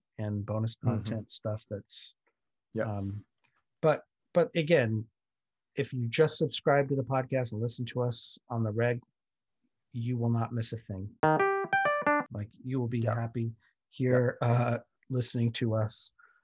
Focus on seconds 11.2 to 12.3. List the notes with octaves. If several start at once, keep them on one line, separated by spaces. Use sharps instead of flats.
D#3
G4
G5
D5
D4